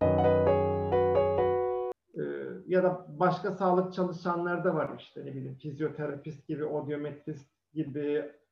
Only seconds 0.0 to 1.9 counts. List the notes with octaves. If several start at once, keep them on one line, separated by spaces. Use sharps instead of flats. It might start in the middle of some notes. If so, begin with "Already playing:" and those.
F#2 D#3 F#3 B4 D#5
F#5
B4 D#5
G#4 C#5
F#4 B4
G#4 C#5
F#4 B4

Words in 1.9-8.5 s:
E, ya da başka sağlık çalışanları da var işte ne bileyim fizyoterapist gibi, odyometrist gibi,